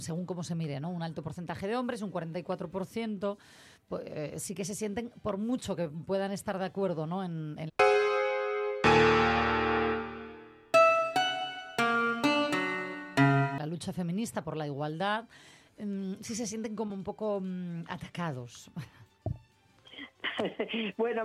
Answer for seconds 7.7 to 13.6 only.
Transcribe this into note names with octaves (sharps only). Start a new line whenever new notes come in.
G#4 C5 F#5 E6 D#7
D#2 A#2 A4 G#5 D#7
E5
F#5
A#3
D4
F#3
C#3